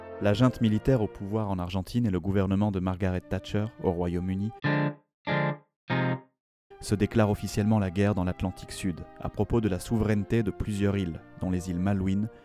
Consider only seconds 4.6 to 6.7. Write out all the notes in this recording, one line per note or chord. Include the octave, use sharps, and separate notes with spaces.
D3 F3 G#3 D4
D3 F3 G#3 D4
C3 F3 G#3 D#4